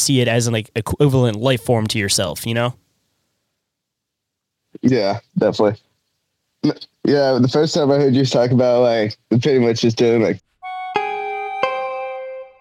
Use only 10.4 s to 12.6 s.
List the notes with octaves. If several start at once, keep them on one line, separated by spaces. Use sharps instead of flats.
F#5 C#6
G#4 G5 D#6
C5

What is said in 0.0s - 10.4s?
see it as an like equivalent life form to yourself. You know? Yeah, definitely. Yeah, the first time I heard you talk about like pretty much just doing like